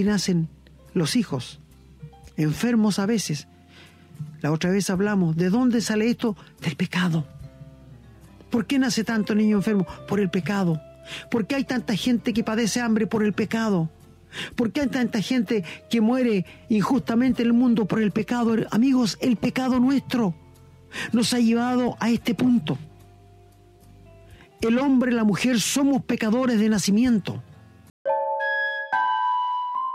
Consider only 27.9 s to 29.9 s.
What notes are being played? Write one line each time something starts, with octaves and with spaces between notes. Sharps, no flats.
C#5 D#5 A5
G#6
G5 A5 B5 G6
C6